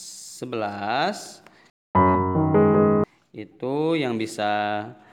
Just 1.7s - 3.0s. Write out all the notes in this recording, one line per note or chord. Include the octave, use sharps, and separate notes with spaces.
F#2 B5
F#2
D#3
G#3
G#3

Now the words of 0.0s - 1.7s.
11